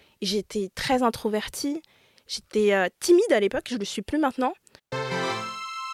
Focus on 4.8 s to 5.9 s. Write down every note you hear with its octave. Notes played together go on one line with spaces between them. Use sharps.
C3 A4 C5
F3 G5 B5
D6
A2 C6 E6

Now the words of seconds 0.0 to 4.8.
j'étais très introvertie. J'étais timide à l'époque, je ne le suis plus maintenant.